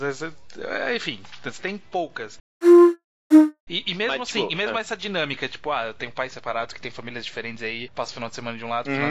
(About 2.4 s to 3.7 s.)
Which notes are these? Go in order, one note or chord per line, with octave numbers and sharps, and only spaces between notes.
F4
D#4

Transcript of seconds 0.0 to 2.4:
você- é, enfim, você tem poucas.